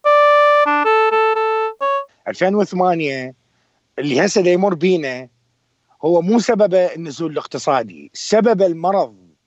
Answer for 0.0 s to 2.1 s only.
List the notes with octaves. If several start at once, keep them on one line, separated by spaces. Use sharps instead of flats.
D5
D4
A4
A4
A4
C#5